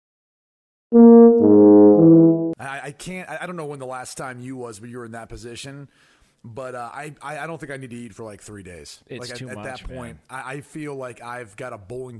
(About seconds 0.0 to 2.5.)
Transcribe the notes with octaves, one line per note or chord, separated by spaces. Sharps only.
A#3
G#2
E3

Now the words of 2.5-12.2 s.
I, I can't. I I don't know when the last time you was, but you were in that position. But uh, I, I don't think I need to eat for like three days. It's like at, too at that point, I, I feel like I've got a bowling